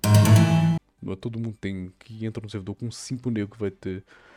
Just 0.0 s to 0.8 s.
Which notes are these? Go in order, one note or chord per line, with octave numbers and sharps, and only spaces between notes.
G#2
D#3
A2
E3